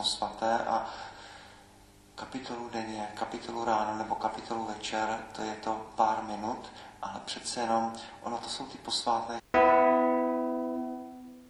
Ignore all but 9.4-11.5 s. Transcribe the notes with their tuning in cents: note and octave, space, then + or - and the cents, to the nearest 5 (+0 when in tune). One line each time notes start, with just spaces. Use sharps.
B3 +35 E4 +0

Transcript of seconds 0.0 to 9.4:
svaté a kapitolu denně, kapitolu ráno nebo kapitolu večer, to je to pár minut, ale přece jenom ono to jsou ty posvátné